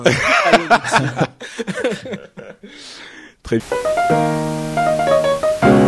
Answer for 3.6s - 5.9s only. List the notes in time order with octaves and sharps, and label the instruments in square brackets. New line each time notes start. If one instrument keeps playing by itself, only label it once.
[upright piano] B4
D#5
F5
[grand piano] D#3 A#3 D#4 A#4
[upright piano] F5
D#5
F5
C#5
D#5
C#5
D#5
[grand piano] C#2 B2 G#3 C#4 [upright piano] F5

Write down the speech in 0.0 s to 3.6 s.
euh. Très